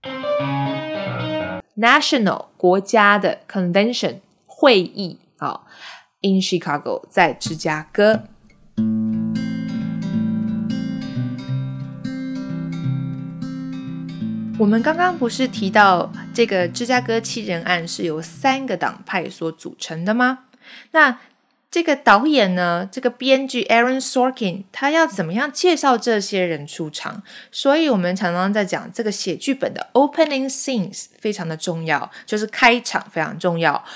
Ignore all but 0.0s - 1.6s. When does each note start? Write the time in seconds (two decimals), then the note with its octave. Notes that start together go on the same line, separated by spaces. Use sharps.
0.05 C4
0.23 D5
0.40 C#3
0.66 D#4
0.95 G3
1.07 B1
1.20 D#4
1.41 F#2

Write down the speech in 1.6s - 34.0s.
，National 国家的 Convention 会议啊、in Chicago 在芝加哥。我们刚刚不是提到这个芝加哥七人案是由三个党派所组成的吗？那 这个导演呢，这个编剧 Aaron Sorkin，他要怎么样介绍这些人出场？所以我们常常在讲这个写剧本的 opening scenes 非常的重要，就是开场非常重要。